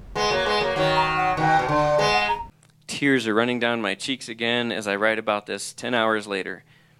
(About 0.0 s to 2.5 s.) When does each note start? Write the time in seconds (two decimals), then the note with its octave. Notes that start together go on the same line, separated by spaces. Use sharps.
0.15 G#3 B3
0.30 F#3 A#3
0.46 G#3 B3
0.61 F#3 A#3
0.76 D#3 F#3
0.96 A#5
1.17 F#5
1.37 B2 D#3
1.59 B2
1.68 D3
1.98 G#3 B3
2.14 F#5
2.29 A#5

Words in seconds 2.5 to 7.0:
Tears are running down my cheeks again as I write about this 10 hours later.